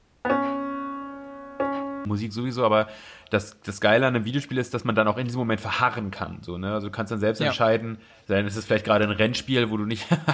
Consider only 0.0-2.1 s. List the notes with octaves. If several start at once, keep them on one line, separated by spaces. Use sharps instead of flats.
B3
C#4
C#4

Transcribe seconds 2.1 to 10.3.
Musik sowieso, aber das, das Geile an einem Videospiel ist, dass man dann auch in diesem Moment verharren kann. So, ne? Also du kannst dann selbst ja. entscheiden, dann ist es vielleicht gerade ein Rennspiel, wo du nicht,